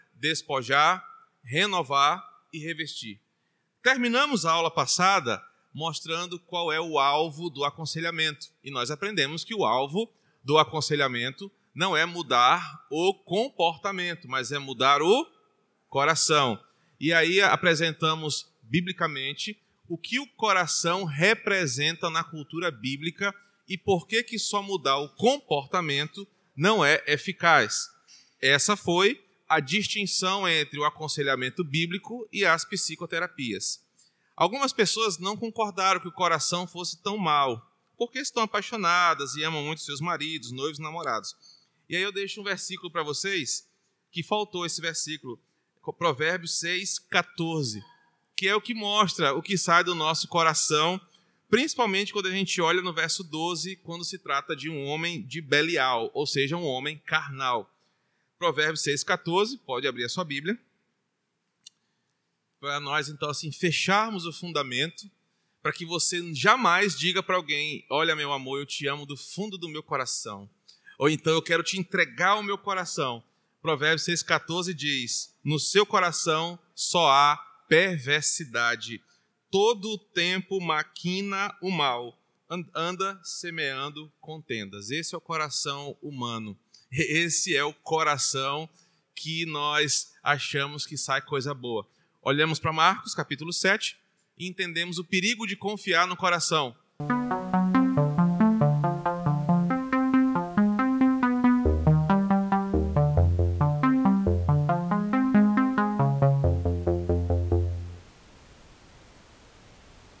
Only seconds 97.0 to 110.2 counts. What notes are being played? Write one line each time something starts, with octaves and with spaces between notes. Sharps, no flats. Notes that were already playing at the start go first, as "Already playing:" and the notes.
Already playing: D3
B3
F#3
F#3
C4
D3
F3
A3
D3
F3
F3
D3
F3
C4
C4
C4
F3
G#3
C4
C4
B3
B3
D#2
D#3
G3
G3
G3
D#2
D3
F2
F2
D3
C4
G3
F2
D3
F3
G#3
C4
G#3
C4
G#3
C#3
C#3
F2
F2
F2
F2
F2
F2